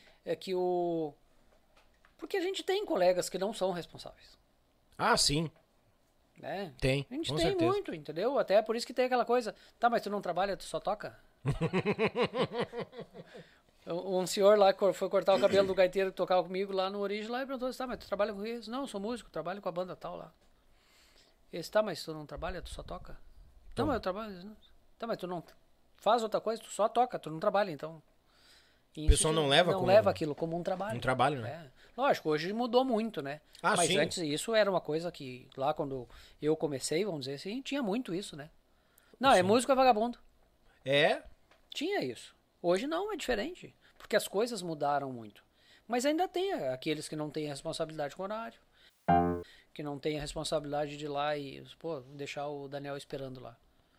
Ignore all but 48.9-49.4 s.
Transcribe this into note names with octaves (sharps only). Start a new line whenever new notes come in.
F2 F5 G5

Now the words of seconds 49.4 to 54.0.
que não têm a responsabilidade de ir lá e, pô, deixar o Daniel esperando lá.